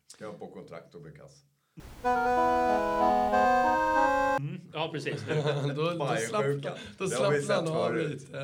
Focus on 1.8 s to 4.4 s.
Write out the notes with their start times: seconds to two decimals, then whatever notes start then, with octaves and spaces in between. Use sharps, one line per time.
2.04 B3 B4
2.15 A#4
2.25 B4
2.37 E4
2.68 G#3
3.00 B3
3.32 B3 C5
3.63 D#4
3.95 C#4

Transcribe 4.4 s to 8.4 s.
Ja, precis. Då, då slappnar då han av lite.